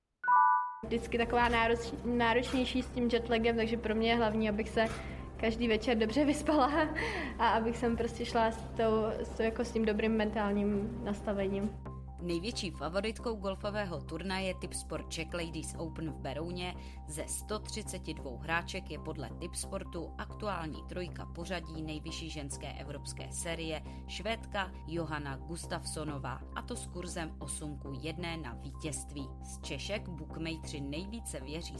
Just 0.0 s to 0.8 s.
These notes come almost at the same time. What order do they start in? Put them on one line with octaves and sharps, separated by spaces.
F#6 B5 D6 A5